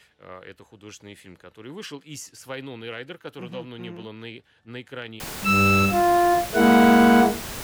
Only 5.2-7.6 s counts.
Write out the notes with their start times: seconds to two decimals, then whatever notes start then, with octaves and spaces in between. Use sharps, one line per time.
5.45 G2 E6
5.91 F4
6.54 G#3 A#3 E4 F#5